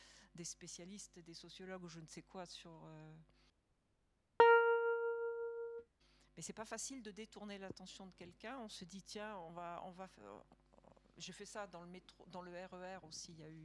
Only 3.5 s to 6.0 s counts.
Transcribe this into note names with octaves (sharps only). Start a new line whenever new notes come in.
A#4 F6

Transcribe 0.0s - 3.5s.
des spécialistes, des sociologues ou je ne sais quoi sur euh,